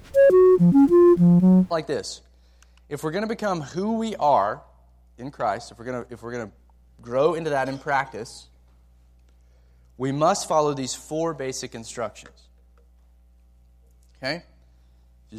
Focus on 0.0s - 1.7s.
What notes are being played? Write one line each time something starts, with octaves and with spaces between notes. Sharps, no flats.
C#5
F#4
F3
C#4
F4
F3
F#3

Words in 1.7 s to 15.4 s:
like this If we're going to become who we are in Christ, if we're going to, if we're going to grow into that in practice, we must follow these four basic instructions. Okay? If You